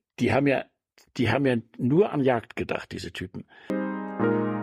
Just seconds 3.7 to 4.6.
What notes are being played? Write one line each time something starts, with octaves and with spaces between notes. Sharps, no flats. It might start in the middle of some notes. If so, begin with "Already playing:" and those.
Already playing: G3 C4 D#4 G#4 C5
A#2 G#3 D#4 A#4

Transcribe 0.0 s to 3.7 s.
die haben ja, die haben ja nur an Jagd gedacht, diese Typen.